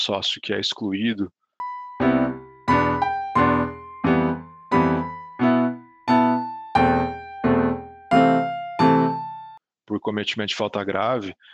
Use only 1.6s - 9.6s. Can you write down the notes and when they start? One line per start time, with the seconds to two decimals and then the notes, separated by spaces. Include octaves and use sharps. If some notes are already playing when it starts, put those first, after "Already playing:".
Already playing: B5
2.00 C2 C3 G3 B3 E4
2.68 E2 B2 B3 D4 B5
3.02 G5
3.35 E2 B2 B3 D4 C6
4.04 F2 E3 G3 B3
4.71 F2 E3 G3 B3 B5
5.39 B2 B3 E4
6.08 B2 B3 E4 A5
6.75 E2 B2 A3 C4 G5
7.44 E2 B2 A3 C4
8.11 C3 E3 A3 C4 F5
8.79 C3 E3 A3 C4 A5